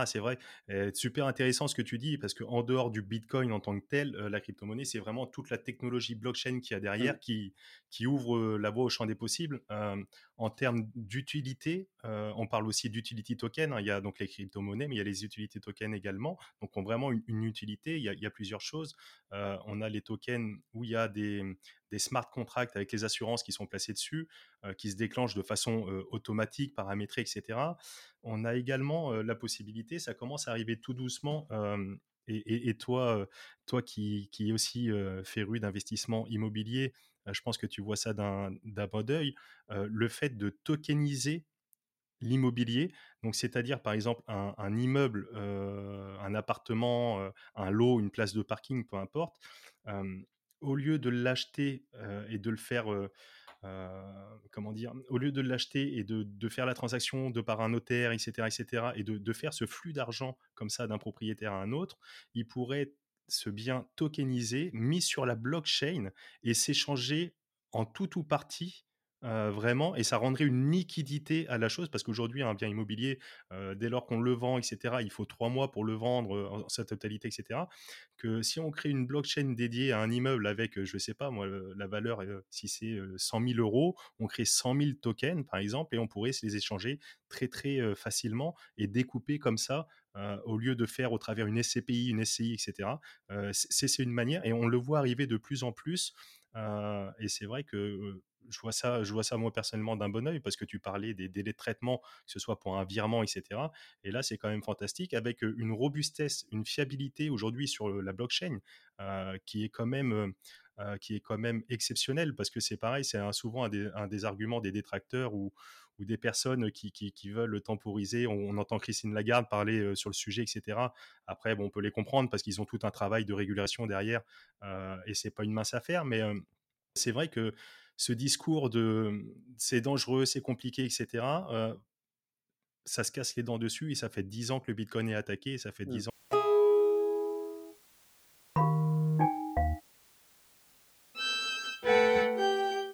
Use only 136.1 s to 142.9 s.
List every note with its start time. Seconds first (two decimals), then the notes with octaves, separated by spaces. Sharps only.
136.31 E4 G#4
138.56 D#3 G4 F5 B5
139.19 D#4 G5 G#5
139.57 D#2 F5
141.17 E6 G6
141.85 A3 A4 B4 F#5 G5
142.36 G4 G5 G6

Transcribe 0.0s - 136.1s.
C'est vrai, super intéressant ce que tu dis parce que en dehors du Bitcoin en tant que tel, euh, la crypto-monnaie, c'est vraiment toute la technologie blockchain qui a derrière mm. qui qui ouvre la voie au champ des possibles. en termes d'utilité, on parle aussi d'utility token. Hein. Il y a donc les crypto-monnaies, mais il y a les utility tokens également. Donc, on vraiment une, une utilité. Il y, a, il y a plusieurs choses. on a les tokens où il y a des des, smart contracts avec les assurances qui sont placées dessus, euh, qui se déclenchent de façon euh, automatique, paramétrée, etc. On a également euh, la possibilité, ça commence à arriver tout doucement. Et, toi, toi qui, qui est aussi féru d'investissement immobilier, je pense que tu vois ça d'un bon d'œil. le fait de tokeniser l'immobilier, donc c'est-à-dire par exemple un, immeuble, un appartement, un lot, une place de parking, peu importe, au lieu de l'acheter euh, et de le faire, euh, euh, comment dire, au lieu de l'acheter et de, faire la transaction de par un notaire, etc., etc., et de, de faire ce flux d'argent comme ça d'un propriétaire à un autre, il pourrait se bien tokeniser, mis sur la blockchain et s'échanger en tout ou partie euh, vraiment, et ça rendrait une liquidité à la chose, parce qu'aujourd'hui, un bien immobilier, euh, dès lors qu'on le vend, etc., il faut trois mois pour le vendre euh, en sa totalité, etc. Que si on crée une blockchain dédiée à un immeuble avec, je sais pas moi, la valeur, si c'est 100 000 euros, on crée 100 000 tokens, par exemple, et on pourrait les échanger très très facilement et découper comme ça au lieu de faire au travers une SCPI, une SCI, etc. C'est une manière, et on le voit arriver de plus en plus. Et c'est vrai que je vois ça, je vois ça moi personnellement d'un bon oeil parce que tu parlais des délais de traitement, que ce soit pour un virement, etc. Et là, c'est quand même fantastique avec une robustesse, une fiabilité aujourd'hui sur la blockchain qui est quand même qui est quand même exceptionnelle parce que c'est pareil, c'est souvent un des, arguments des détracteurs ou, des personnes qui, qui, qui veulent temporiser. On, entend Christine Lagarde parler sur le sujet, etc. Après, bon, on peut les comprendre parce qu'ils ont tout un travail de régulation derrière euh, et c'est pas une mince affaire, mais c'est vrai que ce discours de c'est dangereux, c'est compliqué, etc. Euh, ça se casse les dents dessus et ça fait dix ans que le Bitcoin est attaqué et ça fait dix mmh.